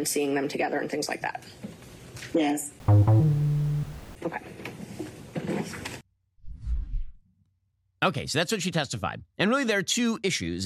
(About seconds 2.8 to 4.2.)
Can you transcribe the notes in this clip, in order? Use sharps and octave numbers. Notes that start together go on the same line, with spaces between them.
G#2
A2
D#3
D3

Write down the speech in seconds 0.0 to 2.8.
and seeing them together and things like that. Yes.